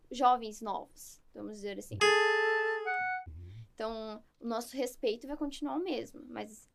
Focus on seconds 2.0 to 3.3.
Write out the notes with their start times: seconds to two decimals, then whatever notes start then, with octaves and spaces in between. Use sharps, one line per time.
2.01 G#4 A4 A5
2.86 F#5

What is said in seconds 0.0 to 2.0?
jovens novos, vamos dizer assim.